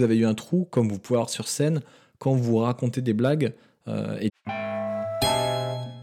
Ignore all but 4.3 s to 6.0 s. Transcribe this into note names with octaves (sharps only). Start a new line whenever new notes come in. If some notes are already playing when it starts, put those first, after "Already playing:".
G#2 E5 G5
B2 G4 C5 D#5 G#5 A5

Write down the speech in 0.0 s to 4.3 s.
avez eu un trou comme vous pouvez avoir sur scène quand vous racontez des blagues euh, et